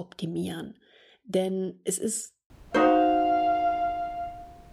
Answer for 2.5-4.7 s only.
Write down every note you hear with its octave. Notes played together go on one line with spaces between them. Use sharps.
D#4 F#4 C5 F5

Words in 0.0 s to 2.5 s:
optimieren. Denn es ist